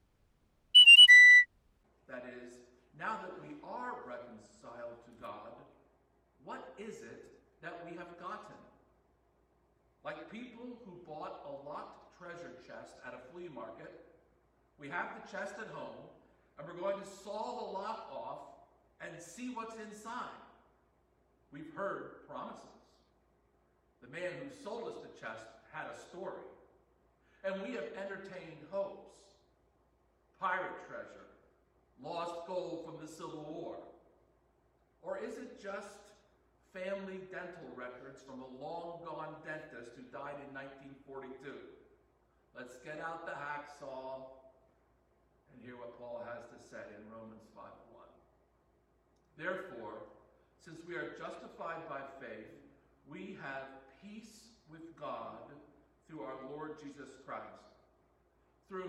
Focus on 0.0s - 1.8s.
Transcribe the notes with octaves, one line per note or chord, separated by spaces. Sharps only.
F#7
F7
F#7
B6